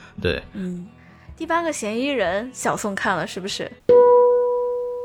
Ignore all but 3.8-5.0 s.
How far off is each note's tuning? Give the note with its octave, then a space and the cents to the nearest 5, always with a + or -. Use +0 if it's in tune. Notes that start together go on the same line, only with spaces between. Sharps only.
B4 -15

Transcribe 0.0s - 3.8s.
对，嗯，第八个嫌疑人，小宋看了是不是？